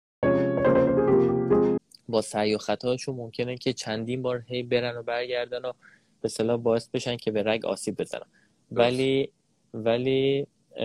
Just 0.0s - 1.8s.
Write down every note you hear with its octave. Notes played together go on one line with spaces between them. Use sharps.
C3 F3 G#3 C#4 C#5
C#5
C#3 F3 A#3 C#4 C5
C5
C5
G#4
C3 F3 A#3 G4
G4
F3 G#3 C4 G#4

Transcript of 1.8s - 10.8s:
با سعی و خطاشون ممکنه که چندین بار هی برن و برگردن و به اصطلاح باعث بشن که به رگ آسیب بزنن. ولی ولی